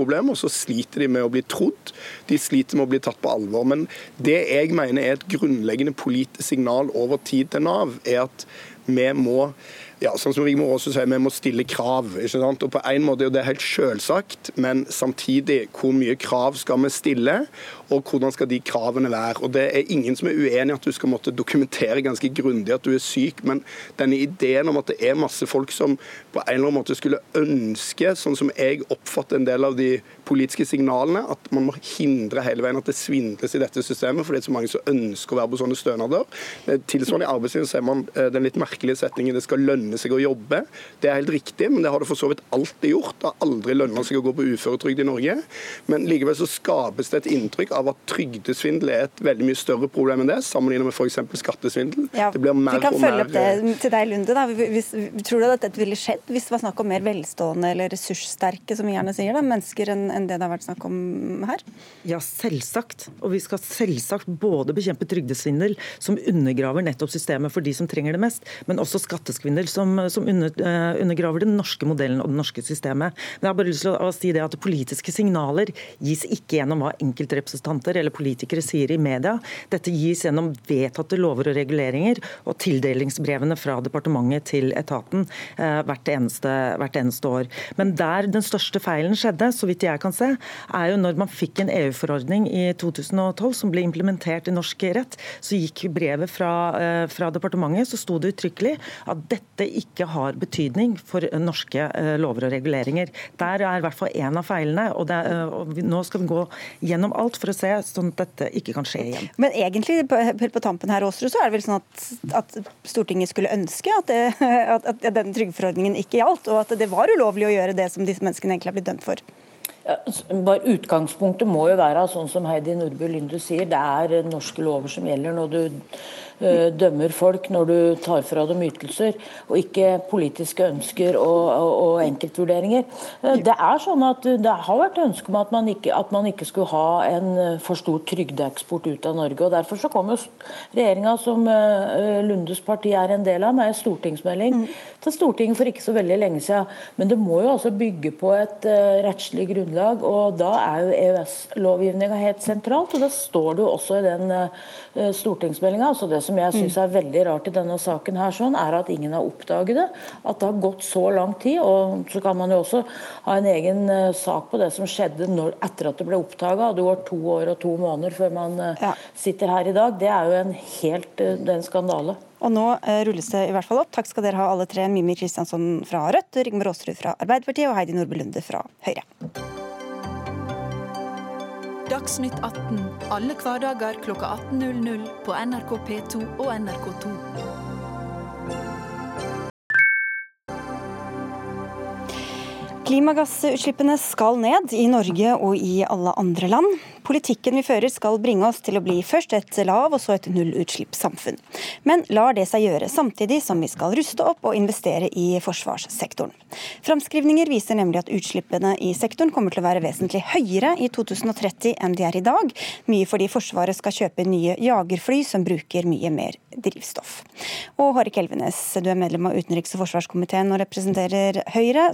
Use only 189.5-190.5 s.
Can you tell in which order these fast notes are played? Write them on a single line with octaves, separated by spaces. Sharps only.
A6 G6 C#7